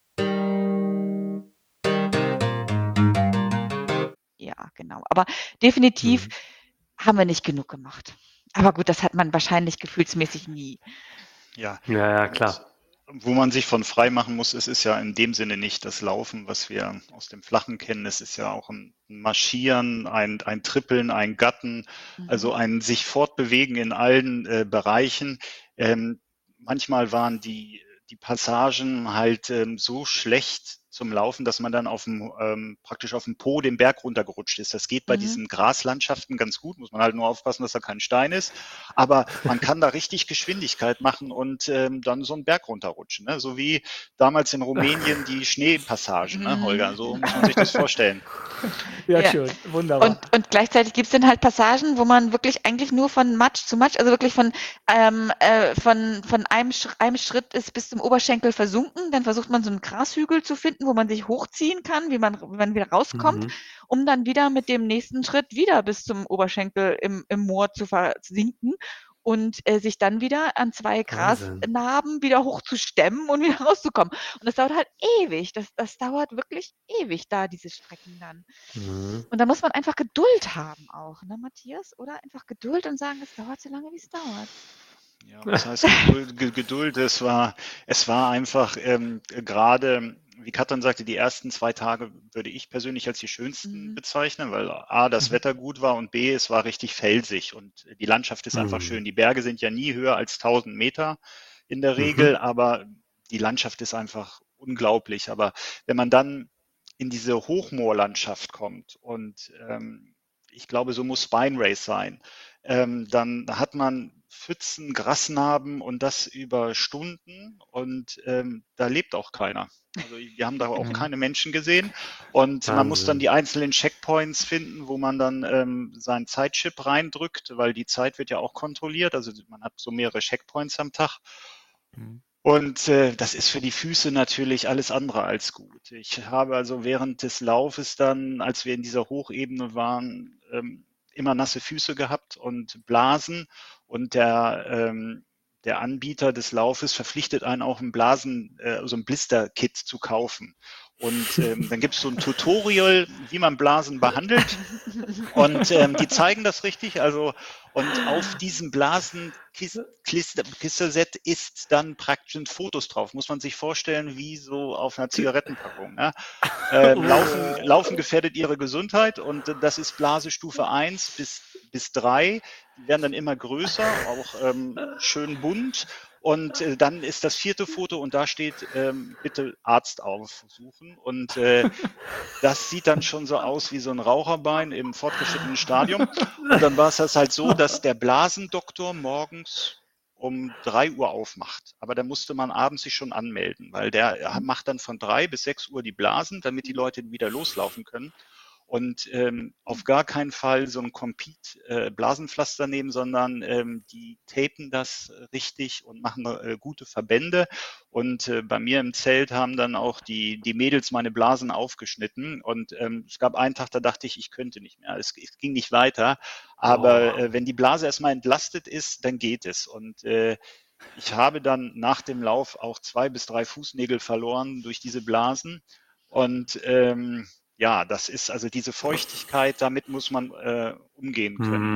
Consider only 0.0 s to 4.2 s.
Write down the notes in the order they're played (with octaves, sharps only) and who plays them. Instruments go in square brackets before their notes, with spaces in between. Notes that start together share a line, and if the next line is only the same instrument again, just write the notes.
[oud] D#3 G3
D#3 G3
C3 D#3
A#2
G#2
G#2
G2
A#2
A#2
C#3
C3 D#3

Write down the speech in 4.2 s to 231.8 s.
Ja, genau. Aber definitiv Mhm. haben wir nicht genug gemacht. Aber gut, das hat man wahrscheinlich gefühlsmäßig nie. Ja, Ja, ja, klar. Wo man sich von frei machen muss, es ist ja in dem Sinne nicht das Laufen, was wir aus dem Flachen kennen. Es ist ja auch ein Marschieren, ein, ein Trippeln, ein Gatten, Mhm. also ein sich fortbewegen in allen äh, Bereichen. Ähm, manchmal waren die, die Passagen halt ähm, so schlecht zum Laufen, dass man dann auf dem, ähm, praktisch auf dem Po den Berg runtergerutscht ist. Das geht bei Mhm. diesen Graslandschaften ganz gut, muss man halt nur aufpassen, dass da kein Stein ist. Aber man kann da richtig Geschwindigkeit machen und ähm, dann so einen Berg runterrutschen. Ne? So wie damals in Rumänien die Schneepassagen, ne, Mhm. Holger? So muss man sich das vorstellen. Ja, Ja. schön. Wunderbar. Und, und gleichzeitig gibt's dann halt Passagen, wo man wirklich eigentlich nur von Matsch zu Matsch, also wirklich von, ähm, äh, von, von einem, Sch einem Schritt ist bis zum Oberschenkel versunken. Dann versucht man so einen Grashügel zu finden, wo man sich hochziehen kann, wie man, wie man wieder rauskommt, mhm. um dann wieder mit dem nächsten Schritt wieder bis zum Oberschenkel im, im Moor zu versinken und äh, sich dann wieder an zwei Grasnarben wieder hochzustemmen und wieder rauszukommen. Und das dauert halt ewig. Das, das dauert wirklich ewig da, diese Strecken dann. Mhm. Und da muss man einfach Geduld haben auch, ne, Matthias? Oder einfach Geduld und sagen, es dauert so lange, wie es dauert. Ja, was heißt Geduld? Geduld es war, es war einfach ähm, gerade wie Katrin sagte, die ersten zwei Tage würde ich persönlich als die schönsten mhm. bezeichnen, weil A, das mhm. Wetter gut war und B, es war richtig felsig und die Landschaft ist mhm. einfach schön. Die Berge sind ja nie höher als 1000 Meter in der Regel, mhm. aber die Landschaft ist einfach unglaublich. Aber wenn man dann in diese Hochmoorlandschaft kommt und ähm, ich glaube, so muss Spine Race sein, ähm, dann hat man Pfützen, Grasnarben und das über Stunden und ähm, da lebt auch keiner. Also wir haben da auch mhm. keine Menschen gesehen und Wahnsinn. man muss dann die einzelnen Checkpoints finden, wo man dann ähm, sein Zeitchip reindrückt, weil die Zeit wird ja auch kontrolliert. Also man hat so mehrere Checkpoints am Tag. Mhm. Und äh, das ist für die Füße natürlich alles andere als gut. Ich habe also während des Laufes dann, als wir in dieser Hochebene waren, ähm, immer nasse Füße gehabt und Blasen und der ähm, der Anbieter des Laufes verpflichtet einen auch ein Blasen, äh, so ein Blister-Kit zu kaufen. Und ähm, dann gibt es so ein Tutorial, wie man Blasen behandelt. Und ähm, die zeigen das richtig. Also und auf diesem Blasenkiste-Set ist dann praktisch Fotos drauf. Muss man sich vorstellen, wie so auf einer Zigarettenpackung. Ne? Äh, laufen, laufen gefährdet ihre Gesundheit und das ist Blasestufe 1 bis, bis 3. Die werden dann immer größer, auch ähm, schön bunt und äh, dann ist das vierte Foto und da steht, ähm, bitte Arzt aufsuchen. Und äh, das sieht dann schon so aus wie so ein Raucherbein im fortgeschrittenen Stadium. Und dann war es das halt so, dass der Blasendoktor morgens um drei Uhr aufmacht. Aber da musste man abends sich schon anmelden, weil der macht dann von drei bis sechs Uhr die Blasen, damit die Leute wieder loslaufen können und ähm, auf gar keinen Fall so ein Compete-Blasenpflaster äh, nehmen, sondern ähm, die tapen das richtig und machen äh, gute Verbände. Und äh, bei mir im Zelt haben dann auch die, die Mädels meine Blasen aufgeschnitten. Und ähm, es gab einen Tag, da dachte ich, ich könnte nicht mehr. Es, es ging nicht weiter. Aber oh. äh, wenn die Blase erstmal entlastet ist, dann geht es. Und äh, ich habe dann nach dem Lauf auch zwei bis drei Fußnägel verloren durch diese Blasen. Und ähm, ja, das ist also diese Feuchtigkeit, damit muss man äh, umgehen können.